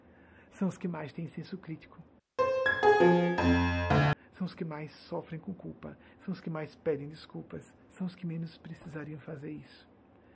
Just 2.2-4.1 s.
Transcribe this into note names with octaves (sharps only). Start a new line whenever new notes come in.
C5
G#6
G#4
F3
F2
D2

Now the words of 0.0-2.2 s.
são os que mais têm senso crítico,